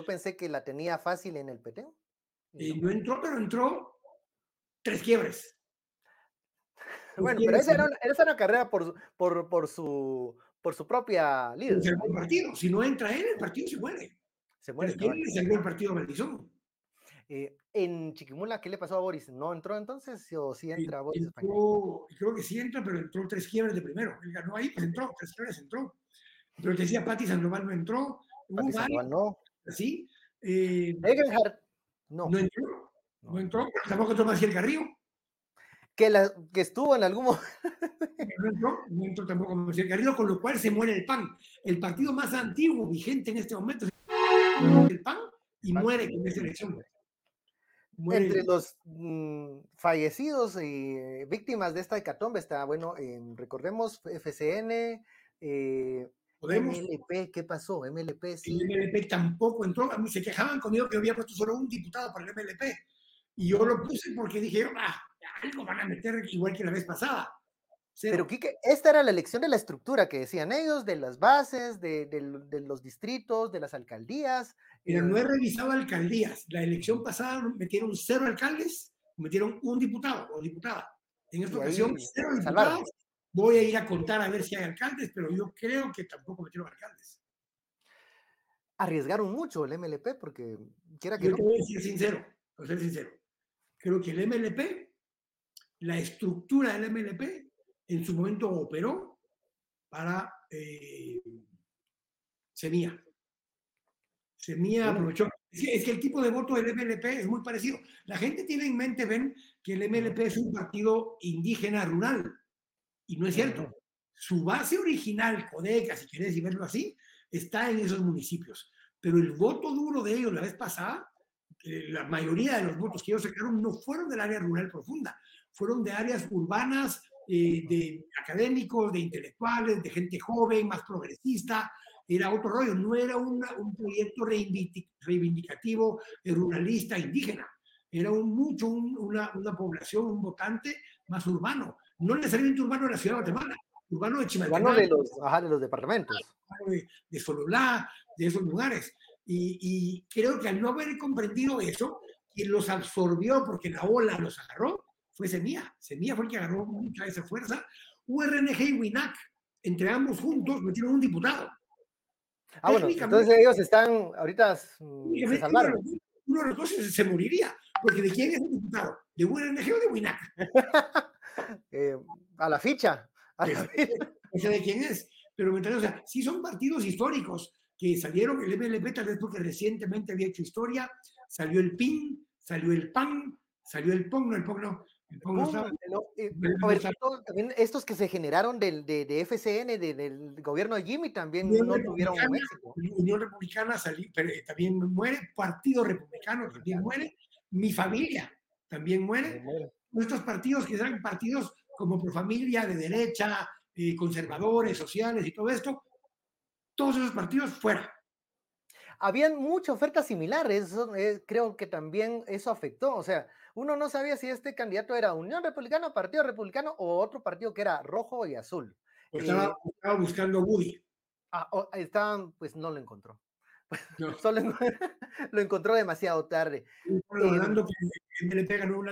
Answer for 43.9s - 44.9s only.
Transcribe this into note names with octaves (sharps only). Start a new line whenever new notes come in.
F#4 A4 G#5 A#5 C6 E6
E3 B3 C#4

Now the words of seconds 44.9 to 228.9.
el PAN y muere con esta elección. Entre los mm, fallecidos y eh, víctimas de esta hecatombe está, bueno, recordemos FCN, eh, MLP, ¿qué pasó? MLP, sí. El MLP tampoco entró. Se quejaban conmigo que había puesto solo un diputado para el MLP. Y yo lo puse porque dije, ah, algo van a meter igual que la vez pasada. Pero Kike, esta era la elección de la estructura que decían ellos, de las bases, de, los distritos, de las alcaldías. Pero no he revisado alcaldías. La elección pasada metieron cero alcaldes, metieron un diputado o diputada. En esta ocasión, cero diputados Voy a ir a contar a ver si hay alcaldes, pero yo creo que tampoco metieron alcaldes. Arriesgaron mucho el MLP porque quiera que yo te voy a decir sincero, voy a ser sincero. Creo que el MLP, la estructura del MLP, en su momento operó para eh, Semilla. Semilla aprovechó. Es que, el tipo de voto del MLP es muy parecido. La gente tiene en mente, ven, que el MLP es un partido indígena rural. Y no es cierto. su base original, Codeca, si quieres verlo así, está en esos municipios. Pero el voto duro de ellos la vez pasada, eh, la mayoría de los votos que ellos sacaron no fueron del área rural profunda, fueron de áreas urbanas, eh, de académicos, de intelectuales, de gente joven, más progresista. Era otro rollo, no era un proyecto reivindicativo, ruralista, indígena. Era un, mucho una, una población, un votante más urbano. No necesariamente urbano de la ciudad de Guatemala, urbano de Chimaltenango. Urbano de los, ajá, de los departamentos. De, de Sololá, de esos lugares. Y, y, creo que al no haber comprendido eso, quien los absorbió porque la ola los agarró, fue Semilla. Semilla fue el que agarró mucha de esa fuerza. URNG y WINAC, entre ambos juntos, metieron un diputado. Ah, bueno, entonces ellos están, ahorita se salvaron. Uno de los dos se moriría, porque ¿de quién es el diputado? ¿De URNG o de WINAC? eh, a la ficha. A la ficha. de quién es. Pero o sea, sí son partidos históricos que salieron, el MLP tal vez porque recientemente había hecho historia, salió el PIN, salió el PAN, salió el PON, no el PON no, estos que se generaron del, de, de FCN, del gobierno de Jimmy, también no tuvieron éxito. Unión Republicana eh, también muere, Partido Republicano también muere, mi familia también muere. Nuestros partidos que eran partidos como Pro Familia, de derecha, eh, conservadores, sociales y todo esto, todos esos partidos fuera. Habían mucha oferta similar, eso, eh, creo que también eso afectó, o sea, uno no sabía si este candidato era Unión Republicana, Partido Republicano o otro partido que era rojo y azul. Estaba, estaba buscando Woody. Ah, estaban, pues no lo encontró. Solo lo encontró demasiado tarde. Hablando que, le pegan una